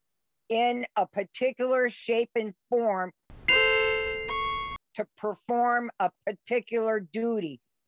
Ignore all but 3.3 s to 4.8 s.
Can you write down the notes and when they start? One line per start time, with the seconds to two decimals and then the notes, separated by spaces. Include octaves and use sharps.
3.48 A4 C5 C7 F7
4.28 C#6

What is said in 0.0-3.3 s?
in a particular shape and form